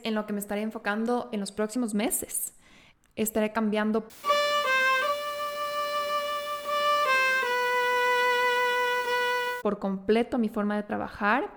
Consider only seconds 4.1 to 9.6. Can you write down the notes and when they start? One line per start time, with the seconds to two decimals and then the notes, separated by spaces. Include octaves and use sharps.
4.26 D5
4.66 C5
5.06 D5
6.67 D5
7.07 C5
7.46 B4
9.06 B4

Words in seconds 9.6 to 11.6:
por completo mi forma de trabajar